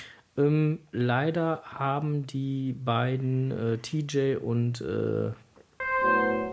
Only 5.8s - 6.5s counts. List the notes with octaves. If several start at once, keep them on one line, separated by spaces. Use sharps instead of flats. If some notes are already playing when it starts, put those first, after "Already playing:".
Already playing: C5
A2 F#3 B3